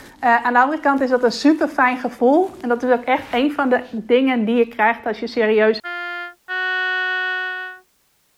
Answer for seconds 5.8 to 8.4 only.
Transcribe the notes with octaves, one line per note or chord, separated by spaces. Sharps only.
F4
F#4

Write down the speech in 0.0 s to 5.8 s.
Uh, aan de andere kant is dat een super fijn gevoel. En dat is ook echt een van de dingen die je krijgt als je serieus